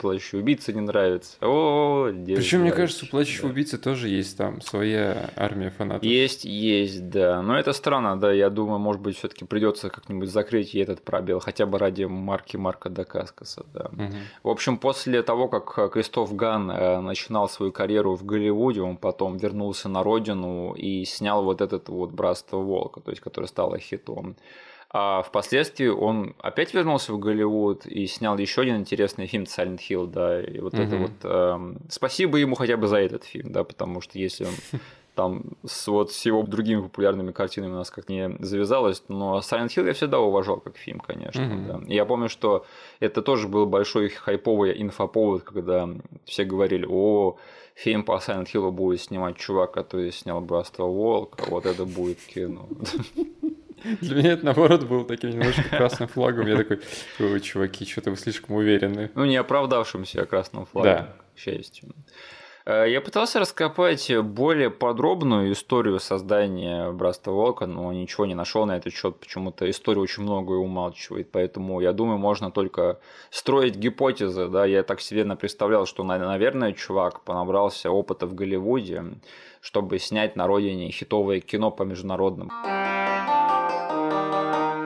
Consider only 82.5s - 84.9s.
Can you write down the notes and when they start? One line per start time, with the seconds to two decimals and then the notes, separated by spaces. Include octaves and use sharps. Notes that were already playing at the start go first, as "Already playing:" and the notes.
Already playing: A#3
82.64 G3 C4
82.85 F4
83.07 C4
83.27 F3 D4
83.49 G4
83.69 C5
83.89 D#3 D#4
84.11 G3
84.32 G3
84.53 D#4